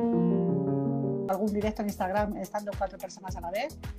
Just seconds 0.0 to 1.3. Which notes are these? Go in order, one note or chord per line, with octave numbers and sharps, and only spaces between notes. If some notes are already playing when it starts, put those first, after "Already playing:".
Already playing: A#3
F3
G3
C#3
C#3
A#3
G3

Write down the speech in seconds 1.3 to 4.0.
algún directo en Instagram estando cuatro personas a la vez.